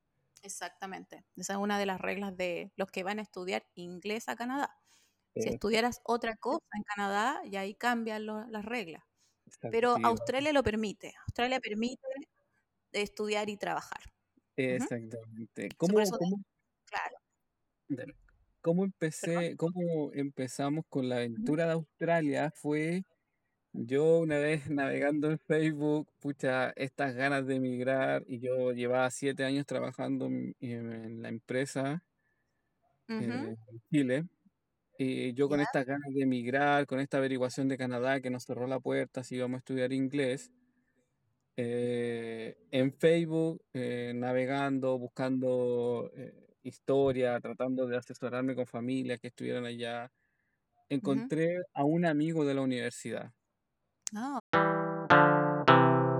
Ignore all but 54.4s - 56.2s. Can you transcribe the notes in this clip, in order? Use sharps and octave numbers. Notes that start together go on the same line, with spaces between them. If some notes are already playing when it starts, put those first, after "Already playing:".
E3 G3
D3 F3
C3 E3